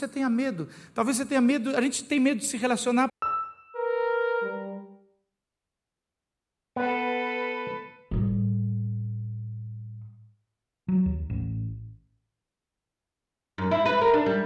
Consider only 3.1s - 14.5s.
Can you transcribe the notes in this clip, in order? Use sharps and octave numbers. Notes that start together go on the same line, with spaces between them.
E6
A#4 B4
G3
B3 A4 B4
A2 G3
F#3
D#2
A1
F#2
E4
B4
A#4
D4
G3